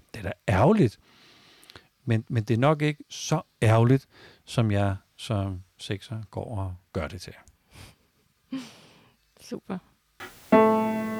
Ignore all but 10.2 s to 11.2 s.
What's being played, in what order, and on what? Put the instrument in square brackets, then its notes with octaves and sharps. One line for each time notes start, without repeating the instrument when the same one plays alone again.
[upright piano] A3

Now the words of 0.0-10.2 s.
Det er da ærgerligt. Men, men det er nok ikke så ærgerligt, som jeg som sekser går og gør det til. Super.